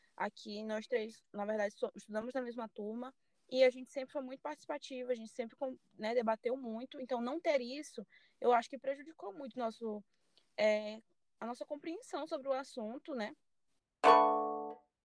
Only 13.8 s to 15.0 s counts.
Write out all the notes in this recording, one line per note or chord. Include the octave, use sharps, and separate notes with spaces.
D3 A3 B4 C#6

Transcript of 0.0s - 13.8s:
Aqui, nós três, na verdade, estudamos na mesma turma e a gente sempre foi muito participativa, a gente sempre né, debateu muito. Então, não ter isso, eu acho que prejudicou muito nosso, é, a nossa compreensão sobre o assunto, né?